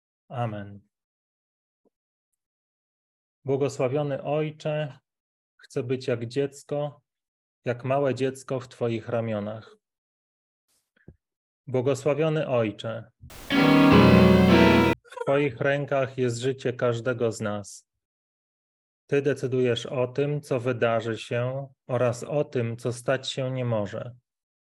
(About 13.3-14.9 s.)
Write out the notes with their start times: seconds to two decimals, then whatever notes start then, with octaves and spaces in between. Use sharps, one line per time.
13.52 D#3 G3 B3 C#4
13.92 F2 B2 F#3 G#3 C5 B5
14.49 A3 B3 E4 A#4 B4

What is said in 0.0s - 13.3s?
Amen. Błogosławiony Ojcze, chcę być jak dziecko, jak małe dziecko w Twoich ramionach. Błogosławiony Ojcze,